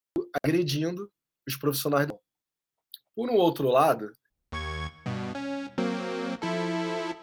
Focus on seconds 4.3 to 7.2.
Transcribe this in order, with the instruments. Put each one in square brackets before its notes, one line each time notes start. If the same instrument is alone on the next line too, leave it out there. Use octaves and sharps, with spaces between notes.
[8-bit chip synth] D#2 C#6 G#6
G2 B2
C#4
F#3 A#3 C4
F3 E4 A4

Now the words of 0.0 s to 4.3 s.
agredindo os profissionais. Por um outro lado,